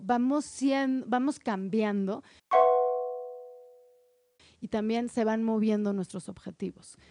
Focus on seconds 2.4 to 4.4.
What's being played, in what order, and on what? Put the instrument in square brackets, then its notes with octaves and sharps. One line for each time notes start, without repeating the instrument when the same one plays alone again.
[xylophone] B4 E5 F#5 C6 C#6